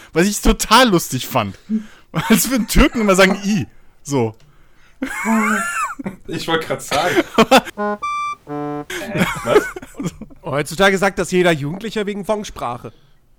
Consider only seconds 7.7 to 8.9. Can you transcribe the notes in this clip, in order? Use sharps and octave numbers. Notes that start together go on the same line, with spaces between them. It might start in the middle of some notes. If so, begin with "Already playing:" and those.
G#3
D6
D3